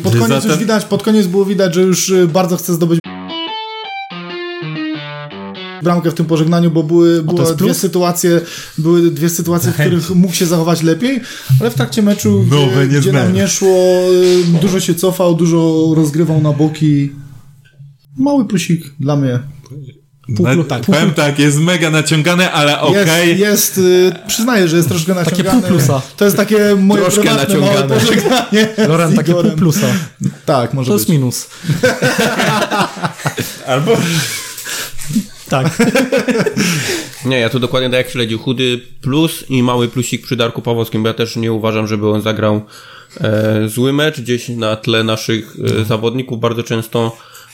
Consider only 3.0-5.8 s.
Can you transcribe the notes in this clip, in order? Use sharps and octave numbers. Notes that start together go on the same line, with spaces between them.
F#2
E4
A4
G5
F3
F4
D#3
D#4
D3
G2
F#3